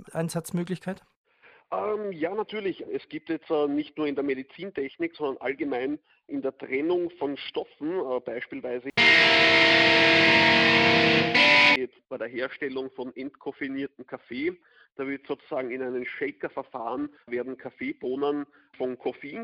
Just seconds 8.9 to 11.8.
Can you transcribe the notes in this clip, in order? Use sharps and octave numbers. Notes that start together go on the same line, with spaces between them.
E3 A#3
B3 D4